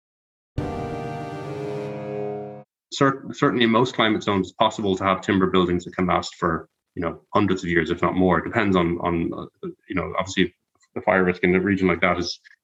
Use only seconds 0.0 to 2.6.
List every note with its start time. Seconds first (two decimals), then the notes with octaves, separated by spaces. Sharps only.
0.58 G2 B2 D3 D#3 A#3 D4 G4
1.43 G#2 C#3